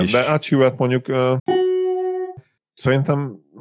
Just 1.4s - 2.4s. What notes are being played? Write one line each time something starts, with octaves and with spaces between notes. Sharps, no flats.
F#4